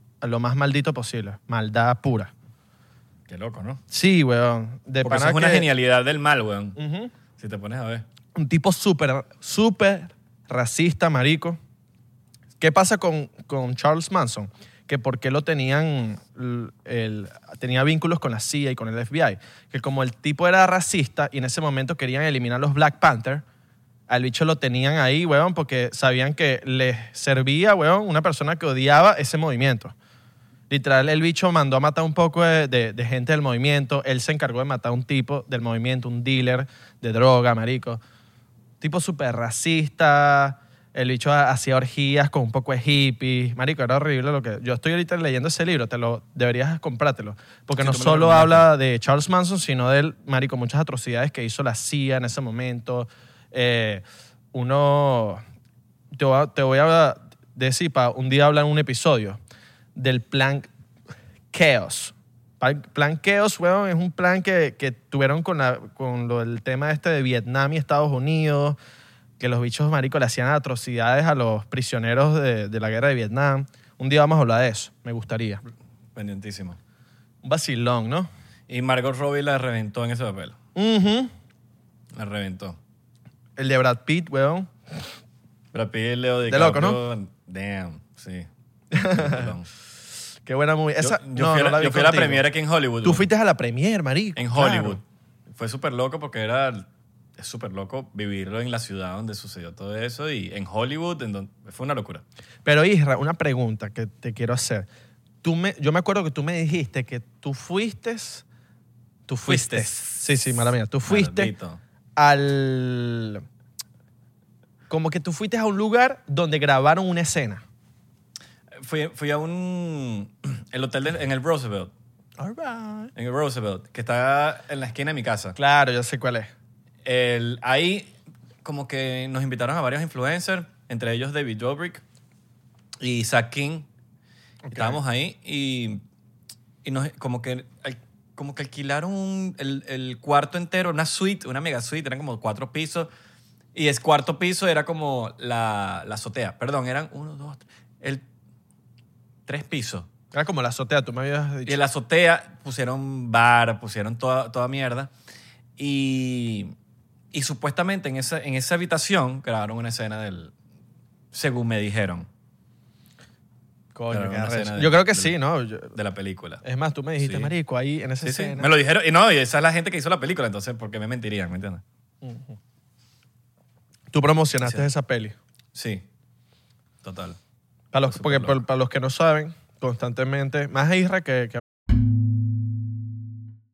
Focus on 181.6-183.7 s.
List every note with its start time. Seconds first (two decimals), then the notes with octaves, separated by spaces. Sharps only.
181.89 A2 B3